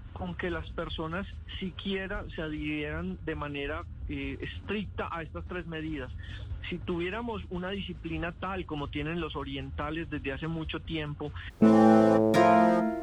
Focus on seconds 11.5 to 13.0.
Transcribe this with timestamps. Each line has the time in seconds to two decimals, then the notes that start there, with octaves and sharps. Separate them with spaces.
11.62 A2 E3 A3 C4
12.34 F3 E4 F4 A#4